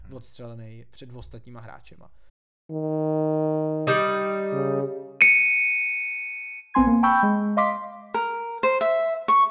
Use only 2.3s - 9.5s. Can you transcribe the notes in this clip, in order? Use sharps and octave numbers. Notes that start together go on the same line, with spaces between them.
D#3
G3 D#4
C#3
C#7 D#7
A1 B3 C4 G#5 C6 G#6
A#3
G5 A5 B5 C#6 E6 G6
G#3
D#5 F5 C6 D6 B6
A#4
C5
E5
C#6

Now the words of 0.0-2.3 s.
odstřelený před ostatníma hráčema.